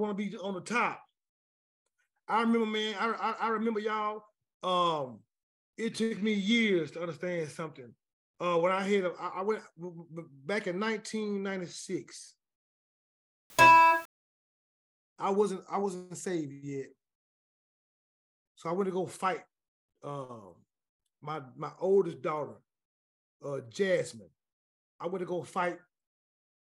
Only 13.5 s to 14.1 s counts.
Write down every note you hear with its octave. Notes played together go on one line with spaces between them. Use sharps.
E4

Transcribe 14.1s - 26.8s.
I wasn't I wasn't saved yet, so I went to go fight um, my my oldest daughter, uh, Jasmine. I went to go fight